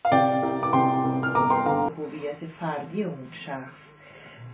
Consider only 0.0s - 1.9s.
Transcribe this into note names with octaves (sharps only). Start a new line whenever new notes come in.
F5
C3 D5 G5
C2
D6
C3 G5 C6
C2
F6
G1 A#5 D6
G5 C6
D3 F5 A#5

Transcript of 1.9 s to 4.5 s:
هویت فردی اون شخص؟